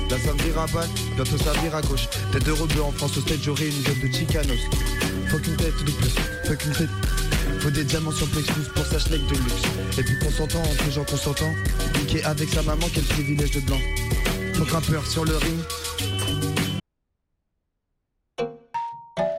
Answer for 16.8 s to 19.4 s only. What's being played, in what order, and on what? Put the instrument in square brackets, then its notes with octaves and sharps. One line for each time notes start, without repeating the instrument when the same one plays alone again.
[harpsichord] A#3 C4 F#4
[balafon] A#5
[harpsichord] F#3 G#5 [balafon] D5 E5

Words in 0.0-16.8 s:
vire à balle, bientôt ça vire à gauche Tête de rebeu en France au stage j'aurai une gueule de Chicanos Fuck une tête de plus, fuck une tête Faut des diamants sur Plexus pour sa schleck de luxe Et puis consentant entre gens consentants Niquer avec sa maman, quel privilège de blanc Fuck rappeur sur le ring